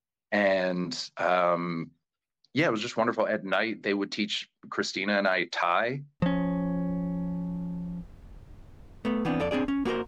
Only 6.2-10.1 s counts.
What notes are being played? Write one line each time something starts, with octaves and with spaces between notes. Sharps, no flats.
F3 C#4
A3 B3
E3 B3 C4 D4
F2 A4 D5
C4 D4 G#4 D5
C#4
A#3 F#4 G4 A#4 C5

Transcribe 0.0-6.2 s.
and um yeah it was just wonderful. At night they would teach christina and i thai.